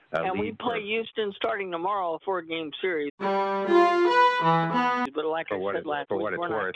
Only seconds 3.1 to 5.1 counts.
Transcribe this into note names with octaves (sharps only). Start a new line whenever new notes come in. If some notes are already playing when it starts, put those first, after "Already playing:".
G3
F4
B4
E3
B3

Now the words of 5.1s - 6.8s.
But like I said it- last for week, we're not worth.